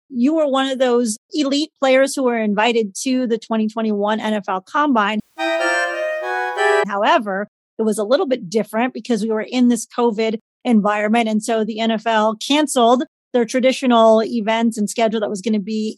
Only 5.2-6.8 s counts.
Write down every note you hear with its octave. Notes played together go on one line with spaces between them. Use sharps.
E4 G5 A#5 D#6
F4 C5 D5 F6 G6
D#5
F#4 B4 G#5
G4 G#4 D5 E5 B5 G6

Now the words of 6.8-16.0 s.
However, it was a little bit different because we were in this COVID environment. And so the NFL canceled their traditional events and schedule that was going to be